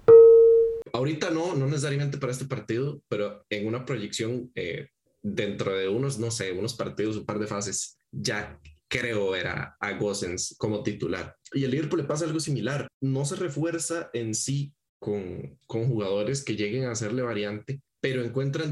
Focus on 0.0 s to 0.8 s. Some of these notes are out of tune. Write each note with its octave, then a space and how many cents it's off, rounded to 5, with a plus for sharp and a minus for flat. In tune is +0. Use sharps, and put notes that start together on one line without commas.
A#4 -30